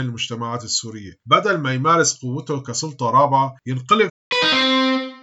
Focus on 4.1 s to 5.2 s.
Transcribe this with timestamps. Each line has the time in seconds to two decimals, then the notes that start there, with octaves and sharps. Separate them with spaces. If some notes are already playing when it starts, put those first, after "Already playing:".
4.32 B4
4.42 D#4
4.52 C4